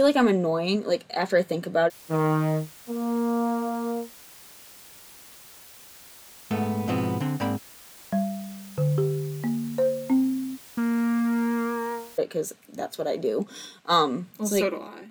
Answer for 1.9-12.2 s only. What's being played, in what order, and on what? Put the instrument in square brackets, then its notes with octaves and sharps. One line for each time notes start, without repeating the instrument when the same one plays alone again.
[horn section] D#3
A#3
[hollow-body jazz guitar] G#2 A3 B3
G#2 B2 F3 B3 C4
D3 C4
G#2 A#3 C4 D5 B5
[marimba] G3
D3
G4
A#3
C5
C4
[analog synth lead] A#3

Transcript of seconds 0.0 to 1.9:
like I'm annoying. Like after I think about